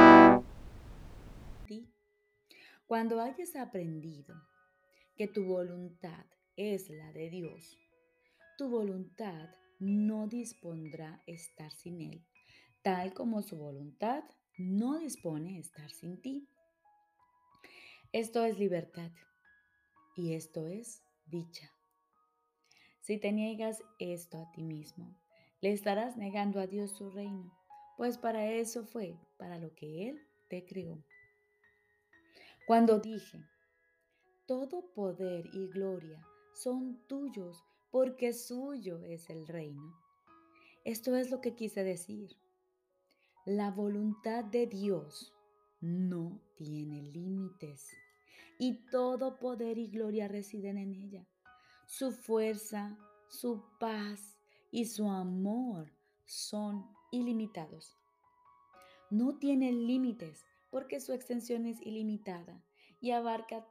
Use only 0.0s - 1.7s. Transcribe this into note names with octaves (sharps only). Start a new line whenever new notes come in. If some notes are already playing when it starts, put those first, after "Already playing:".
Already playing: B2 G3 B3 E4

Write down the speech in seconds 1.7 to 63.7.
ti. Cuando hayas aprendido que tu voluntad es la de Dios, tu voluntad no dispondrá estar sin Él, tal como su voluntad no dispone estar sin ti. Esto es libertad y esto es dicha. Si te niegas esto a ti mismo, le estarás negando a Dios su reino, pues para eso fue, para lo que Él te creó. Cuando dije, todo poder y gloria son tuyos porque suyo es el reino. Esto es lo que quise decir. La voluntad de Dios no tiene límites y todo poder y gloria residen en ella. Su fuerza, su paz y su amor son ilimitados. No tienen límites porque su extensión es ilimitada y abarca